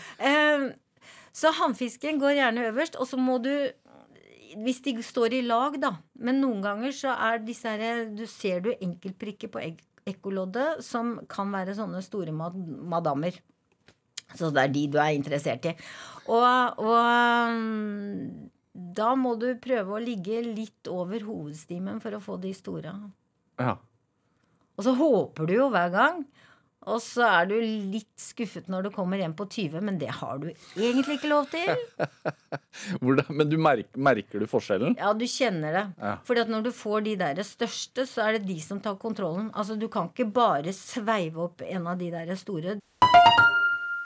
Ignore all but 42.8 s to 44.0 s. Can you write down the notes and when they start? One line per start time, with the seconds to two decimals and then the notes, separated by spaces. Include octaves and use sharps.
43.02 B5
43.14 F5
43.26 A#5
43.38 F6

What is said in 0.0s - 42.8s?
Eh, så hannfisken går gjerne øverst, og så må du hvis de står i lag, da. Men noen ganger så er disse her Du ser du enkeltprikker på ek ekkoloddet som kan være sånne store mad madammer. Så det er de du er interessert i. Og, og mm, da må du prøve å ligge litt over hovedstimen for å få de store. Ja. Og så håper du jo hver gang. Og så er du litt skuffet når du kommer hjem på 20, men det har du egentlig ikke lov til. Men du merker, merker du forskjellen? Ja, du kjenner det. Ja. Fordi at når du får de der største, så er det de som tar kontrollen. Altså, du kan ikke bare sveive opp en av de der store.